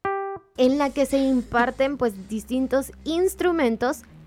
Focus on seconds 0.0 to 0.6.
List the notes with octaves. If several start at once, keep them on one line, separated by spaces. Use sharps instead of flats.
G4